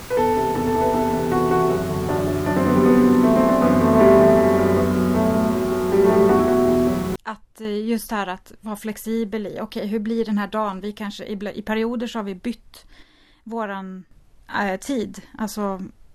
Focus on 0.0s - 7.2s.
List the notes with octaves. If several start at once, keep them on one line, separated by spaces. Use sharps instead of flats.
B4
E2 A4
C3
E2 A4
A4
E3
B4
E2 A4
C3
E2 F#4
E3 F#4
F#2
D3
F#2 D4
F#3
F#2 D4
C4
D3 B3
G3
F#2 B3
F#3
E3 A3
C4
E3
D4
F#2 B3
F#2 A3
A3
E3 G3
E3 A3
F#2
F#2
F#3 B3
F#3
A2 A3
A2
F#3
F#3
A2 G3
A3
A2 G3
E2 F#4
E4
B2 F#4
E2
F#3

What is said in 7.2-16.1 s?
Att eh, just det här att vara flexibel i, okej okay, hur blir den här dagen? Vi kanske, i, i perioder så har vi bytt våran eh, tid, alltså